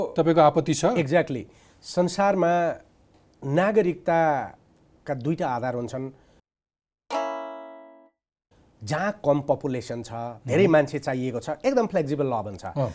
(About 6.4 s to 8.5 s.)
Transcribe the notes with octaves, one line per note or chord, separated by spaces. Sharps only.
A#3 C#4 E4